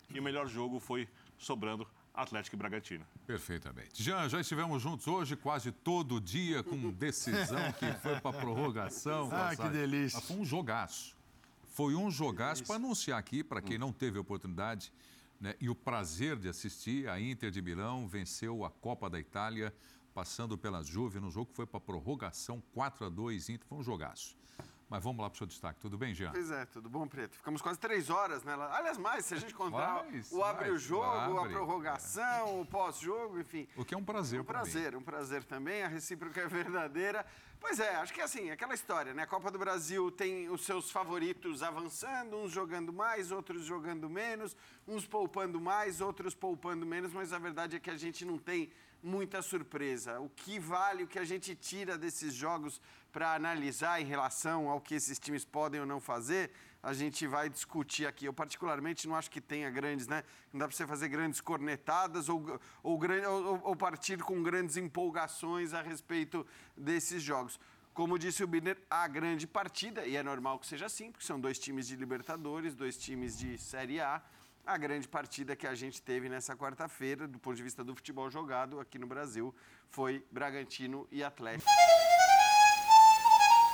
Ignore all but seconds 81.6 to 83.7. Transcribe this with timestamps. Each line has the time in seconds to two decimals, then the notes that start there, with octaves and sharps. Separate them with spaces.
81.67 G#5
81.77 F5
81.87 E5
81.98 E5
82.08 F5
82.18 F#5
82.28 G5
82.38 G#5
82.89 A5
83.24 A#5
83.30 A5
83.39 G#5
83.50 A#5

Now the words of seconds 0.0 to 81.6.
E o melhor jogo foi sobrando Atlético e Bragantino. Perfeitamente. Já, já estivemos juntos hoje quase todo dia com decisão que foi para prorrogação. Ah, que delícia. Mas foi um jogaço. Foi um jogaço para anunciar aqui, para quem não teve oportunidade né, e o prazer de assistir, a Inter de Milão venceu a Copa da Itália, passando pela Juve, no jogo que foi para prorrogação 4 a 2 Inter, foi um jogaço. Mas vamos lá para o seu destaque. Tudo bem, Jean? Pois é, tudo bom, Preto? Ficamos quase três horas, né? Aliás, mais, se a gente contar o abre o jogo, abre, a prorrogação, é. o pós-jogo, enfim. O que é um prazer Um prazer, um prazer também. A recíproca é verdadeira. Pois é, acho que é assim, aquela história, né? A Copa do Brasil tem os seus favoritos avançando, uns jogando mais, outros jogando menos, uns poupando mais, outros poupando menos, mas a verdade é que a gente não tem muita surpresa. O que vale, o que a gente tira desses jogos para analisar em relação ao que esses times podem ou não fazer, a gente vai discutir aqui. Eu, particularmente, não acho que tenha grandes, né? Não dá para você fazer grandes cornetadas ou, ou, ou, ou partir com grandes empolgações a respeito desses jogos. Como disse o Biner, a grande partida, e é normal que seja assim, porque são dois times de Libertadores, dois times de Série A a grande partida que a gente teve nessa quarta-feira, do ponto de vista do futebol jogado aqui no Brasil, foi Bragantino e Atlético.